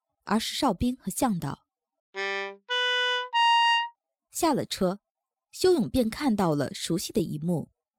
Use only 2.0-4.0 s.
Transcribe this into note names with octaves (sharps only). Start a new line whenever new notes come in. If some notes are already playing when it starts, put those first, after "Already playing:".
G3
B4
A#5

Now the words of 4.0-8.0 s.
下了车，修勇便看到了熟悉的一幕：